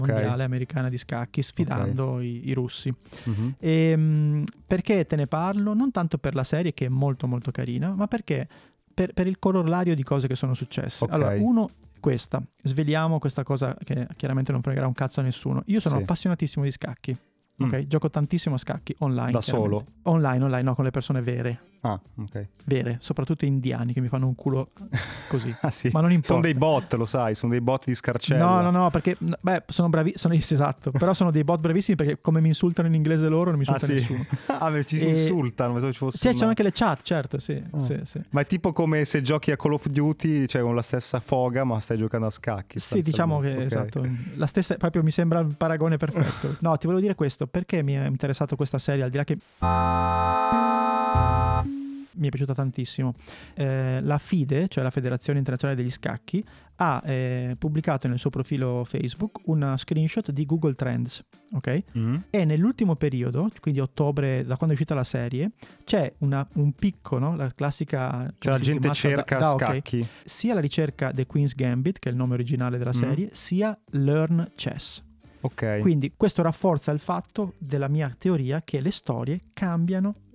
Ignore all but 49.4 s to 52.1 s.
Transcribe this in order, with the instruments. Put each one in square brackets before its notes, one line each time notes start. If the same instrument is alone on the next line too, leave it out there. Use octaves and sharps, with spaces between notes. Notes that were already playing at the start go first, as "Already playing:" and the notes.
[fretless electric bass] F2 [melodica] A3 C4 D#6
[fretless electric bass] A#3
A1 F2 B2
C#4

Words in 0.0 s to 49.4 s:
mondiale americana di scacchi sfidando okay. i, i, russi. Uh-huh. E, um, perché te ne parlo? Non tanto per la serie che è molto molto carina, ma perché per, per il corollario di cose che sono successe. Okay. Allora, uno questa, sveliamo questa cosa che chiaramente non fregherà un cazzo a nessuno. Io sono sì. appassionatissimo di scacchi Ok, Mm. gioco tantissimo a scacchi online. Da solo? Online, online, no, con le persone vere. Ah, ok. Vere, soprattutto indiani che mi fanno un culo così. Ah, sì. Ma non importa. Sono dei bot, lo sai, sono dei bot di scarcella. No, no, no, perché beh, sono bravi, sono esatto, però sono dei bot bravissimi perché come mi insultano in inglese loro non mi Ah, insulta sì. nessuno. ah, beh, ci si E- insultano. pensavo ci fosse Sì, una- c'è anche le chat, certo, sì, Ah. sì, sì. Ma è tipo come se giochi a Call of Duty, cioè con la stessa foga, ma stai giocando a scacchi. Sì, diciamo che Ok. esatto, la stessa, proprio mi sembra il paragone perfetto. No, ti volevo dire questo, perché mi è interessato questa serie, al di là che